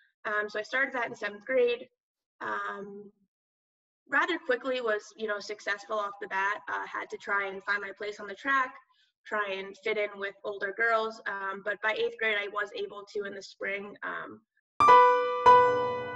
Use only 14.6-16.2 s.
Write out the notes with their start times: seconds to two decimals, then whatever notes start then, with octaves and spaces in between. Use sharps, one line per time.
14.80 D6
14.88 B4 B5
15.46 B4 B5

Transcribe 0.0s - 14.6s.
Um, so I started that in seventh grade. Um, rather quickly was you know successful off the bat. Uh, had to try and find my place on the track, try and fit in with older girls. Um, but by eighth grade, I was able to in the spring um,